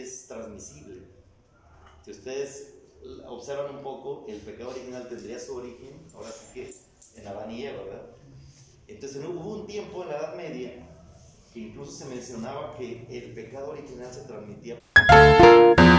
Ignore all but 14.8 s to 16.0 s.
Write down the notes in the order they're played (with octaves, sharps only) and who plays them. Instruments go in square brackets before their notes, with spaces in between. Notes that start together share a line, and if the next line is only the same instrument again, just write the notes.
[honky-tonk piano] G#6
[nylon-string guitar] D2 [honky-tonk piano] A4 F5
[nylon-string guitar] F4 A#4
[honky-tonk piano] E2 [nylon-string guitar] F3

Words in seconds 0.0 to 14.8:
es transmisible. Si ustedes observan un poco, el pecado original tendría su origen, ahora sí que en Adán y Eva, ¿verdad? Entonces hubo un tiempo en la Edad Media que incluso se mencionaba que el pecado original se transmitía